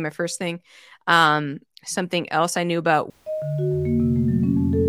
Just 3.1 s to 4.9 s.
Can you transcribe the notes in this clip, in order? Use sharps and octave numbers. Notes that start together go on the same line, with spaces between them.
D#5
D3
F#4
F2
A#3
C3
A3
F#3
C#4
F2
A4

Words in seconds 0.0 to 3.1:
my first thing. Um, something else I knew about